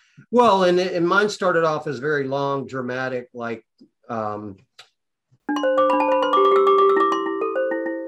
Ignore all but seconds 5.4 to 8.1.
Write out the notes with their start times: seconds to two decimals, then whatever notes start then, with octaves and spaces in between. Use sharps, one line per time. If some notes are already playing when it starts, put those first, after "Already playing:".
5.49 D4
5.56 C6
5.63 C5
5.77 C5 D6
5.90 B5
5.93 D4
6.00 A5
6.08 C5 B5
6.22 B4 C6
6.33 D6
6.37 G4
6.45 D6
6.52 G4 E6
6.67 G4 D6
6.78 D6
6.81 G4
6.89 E6
6.97 E4 D6
7.12 E4 C6
7.26 E4
7.41 A4
7.56 C5
7.71 E4
7.86 E4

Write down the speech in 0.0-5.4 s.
well, and and mine started off as very long, dramatic, like um,